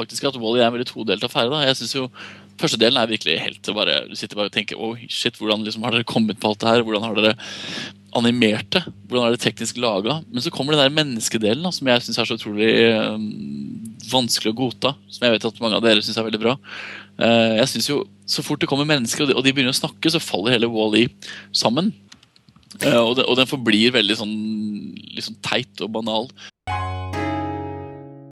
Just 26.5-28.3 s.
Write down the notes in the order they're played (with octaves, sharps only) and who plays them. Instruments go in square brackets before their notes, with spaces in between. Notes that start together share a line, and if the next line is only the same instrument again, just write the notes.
[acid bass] F#2 [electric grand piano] F#5 G#5 C6
[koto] C#3 E4 G#4 [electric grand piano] D#4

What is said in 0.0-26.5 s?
faktisk at Wally er en veldig todelt affære. da. Jeg synes jo Første delen er virkelig helt bare, Du sitter bare og tenker oh, shit, hvordan liksom har dere kommet på alt det her? Hvordan har dere animert det? Hvordan er det teknisk laga? Men så kommer den der menneskedelen da, som jeg syns er så utrolig øh, vanskelig å godta. Som jeg vet at mange av dere syns er veldig bra. Uh, jeg synes jo, Så fort det kommer mennesker, og de, og de begynner å snakke, så faller hele Wall-E sammen. Uh, og, det, og, den forblir veldig sånn liksom teit og banal